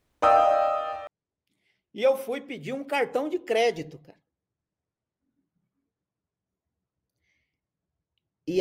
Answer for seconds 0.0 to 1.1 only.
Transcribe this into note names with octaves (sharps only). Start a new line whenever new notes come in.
D5 D#5 F5 G5 D#6 E6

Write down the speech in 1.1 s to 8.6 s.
E eu fui pedir um cartão de crédito, cara. E